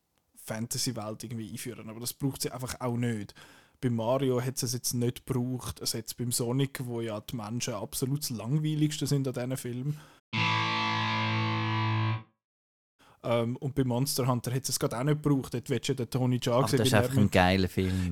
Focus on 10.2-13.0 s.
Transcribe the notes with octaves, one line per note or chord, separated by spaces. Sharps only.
A2 E3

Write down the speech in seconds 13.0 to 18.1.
Ähm, und bei Monster Hunter hat es gerade auch nicht gebraucht. Dort willst du ja den Tony Jaa sehen, das ist einfach ein mit- geiler Film.